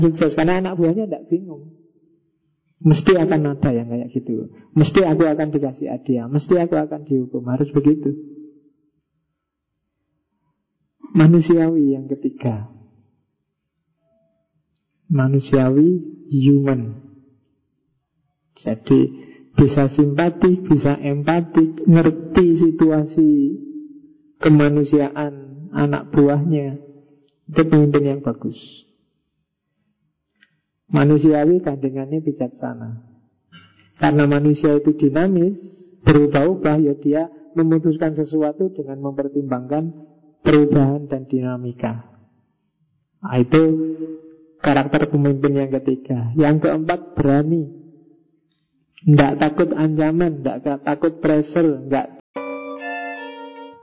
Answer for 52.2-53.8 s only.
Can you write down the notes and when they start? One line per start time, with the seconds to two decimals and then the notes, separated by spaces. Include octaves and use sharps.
52.36 C#4 B4 D5 D6
52.79 F5 A5
53.18 A#4